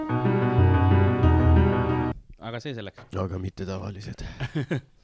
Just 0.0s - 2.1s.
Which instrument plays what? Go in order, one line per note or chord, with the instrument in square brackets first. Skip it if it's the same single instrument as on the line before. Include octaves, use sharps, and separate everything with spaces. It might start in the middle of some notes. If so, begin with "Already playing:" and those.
Already playing: [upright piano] D#4
B2
G3
B2
[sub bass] F#2 [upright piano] D#4
[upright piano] B2
G3
B2
[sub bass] E2 [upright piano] D#4
[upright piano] B2
G3
B2
D#4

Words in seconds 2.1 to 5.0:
aga see selleks aga mitte tavalised